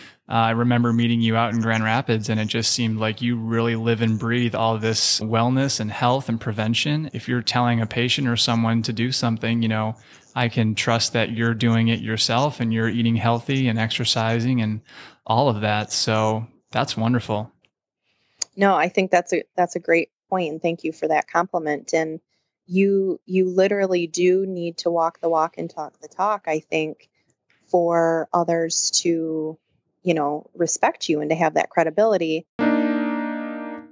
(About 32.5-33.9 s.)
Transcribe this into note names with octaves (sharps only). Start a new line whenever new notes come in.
A#3 D4 D#4